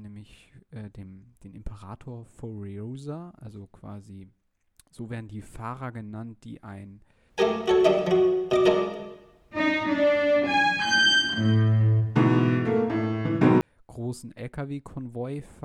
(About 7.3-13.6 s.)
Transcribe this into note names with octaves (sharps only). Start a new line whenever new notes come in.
A3 A#3 G4 A#4 G#5
F#4 A4 C#5
G3 A#3 D4 D#4 E5
F3 F#4
B2 D#5 D6
G#3 D4 F4 A#4 D5
D#4
D4
G#5
G6
A2
G#2 B2 E3
A3 A#3
A2
E3
B2 D#3 F#3 G#3 B3 C4